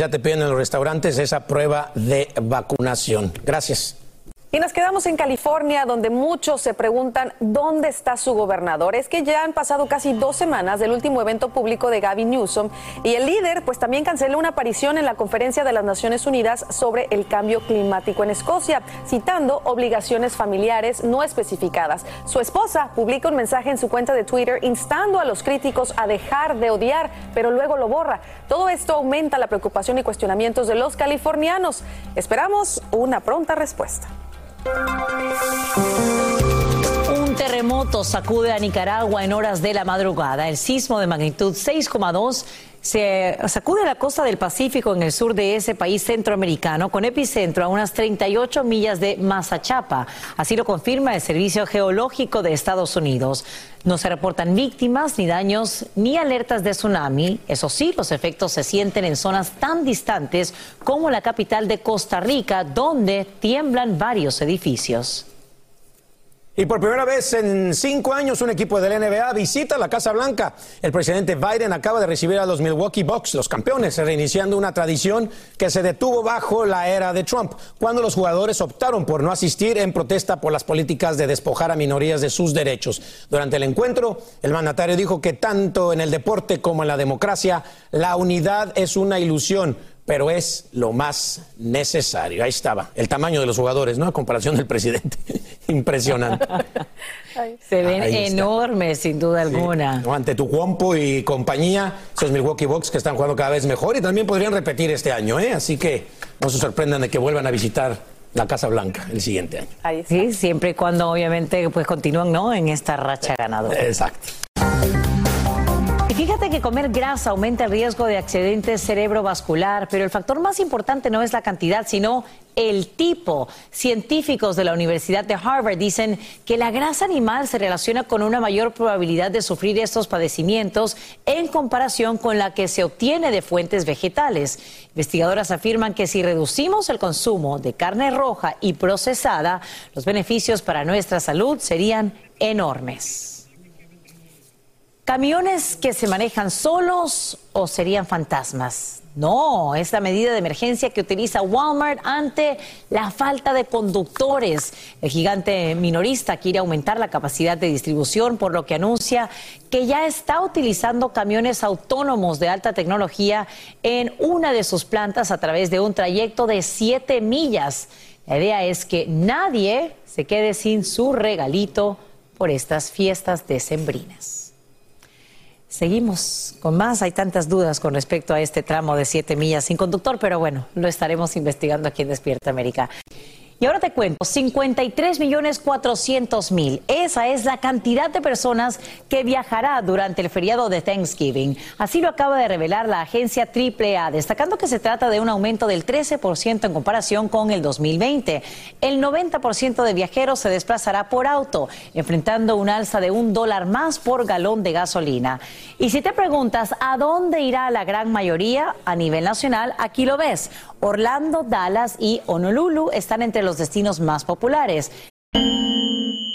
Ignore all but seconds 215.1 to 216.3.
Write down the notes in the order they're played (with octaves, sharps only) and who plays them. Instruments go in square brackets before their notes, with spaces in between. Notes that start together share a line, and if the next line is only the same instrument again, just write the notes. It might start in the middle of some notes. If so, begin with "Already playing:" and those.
[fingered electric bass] A3 A#3 C4 [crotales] F#7 G7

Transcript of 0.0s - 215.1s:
Ya te piden en los restaurantes esa prueba de vacunación. Gracias. Y nos quedamos en California, donde muchos se preguntan dónde está su gobernador. Es que ya han pasado casi dos semanas del último evento público de Gavin Newsom y el líder pues también canceló una aparición en la conferencia de las Naciones Unidas sobre el cambio climático en Escocia, citando obligaciones familiares no especificadas. Su esposa publica un mensaje en su cuenta de Twitter instando a los críticos a dejar de odiar, pero luego lo borra. Todo esto aumenta la preocupación y cuestionamientos de los californianos. Esperamos una pronta respuesta. Un terremoto sacude a Nicaragua en horas de la madrugada. El sismo de magnitud 6,2 se sacude la costa del Pacífico en el sur de ese país centroamericano, con epicentro a unas 38 millas de Mazachapa. Así lo confirma el Servicio Geológico de Estados Unidos. No se reportan víctimas, ni daños, ni alertas de tsunami. Eso sí, los efectos se sienten en zonas tan distantes como la capital de Costa Rica, donde tiemblan varios edificios. Y por primera vez en cinco años, un equipo del NBA visita la Casa Blanca. El presidente Biden acaba de recibir a los Milwaukee Bucks, los campeones, reiniciando una tradición que se detuvo bajo la era de Trump, cuando los jugadores optaron por no asistir en protesta por las políticas de despojar a minorías de sus derechos. Durante el encuentro, el mandatario dijo que tanto en el deporte como en la democracia, la unidad es una ilusión pero es lo más necesario. Ahí estaba, el tamaño de los jugadores, ¿no? A comparación del presidente. Impresionante. Se ven enormes, sin duda alguna. Ante tu compo y compañía, esos Milwaukee Bucks que están jugando cada vez mejor y también podrían repetir este año, ¿eh? Así que no se sorprendan de que vuelvan a visitar la Casa Blanca el siguiente año. Sí, siempre y cuando obviamente pues continúan, ¿no? En esta racha ganadora. Exacto. Fíjate que comer grasa aumenta el riesgo de accidentes cerebrovascular, pero el factor más importante no es la cantidad, sino el tipo. Científicos de la Universidad de Harvard dicen que la grasa animal se relaciona con una mayor probabilidad de sufrir estos padecimientos en comparación con la que se obtiene de fuentes vegetales. Investigadoras afirman que si reducimos el consumo de carne roja y procesada, los beneficios para nuestra salud serían enormes. ¿Camiones que se manejan solos o serían fantasmas? No, es la medida de emergencia que utiliza Walmart ante la falta de conductores. El gigante minorista quiere aumentar la capacidad de distribución, por lo que anuncia que ya está utilizando camiones autónomos de alta tecnología en una de sus plantas a través de un trayecto de siete millas. La idea es que nadie se quede sin su regalito por estas fiestas decembrinas. Seguimos con más. Hay tantas dudas con respecto a este tramo de siete millas sin conductor, pero bueno, lo estaremos investigando aquí en Despierta América. Y ahora te cuento, 53 millones 400 mil. Esa es la cantidad de personas que viajará durante el feriado de Thanksgiving. Así lo acaba de revelar la agencia AAA, destacando que se trata de un aumento del 13% en comparación con el 2020. El 90% de viajeros se desplazará por auto, enfrentando un alza de un dólar más por galón de gasolina. Y si te preguntas a dónde irá la gran mayoría a nivel nacional, aquí lo ves. Orlando, Dallas y Honolulu están entre los destinos más populares.